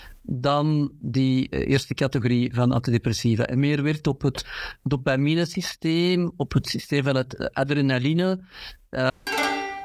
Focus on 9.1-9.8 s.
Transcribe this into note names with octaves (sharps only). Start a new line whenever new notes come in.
G4
A4
D4
G4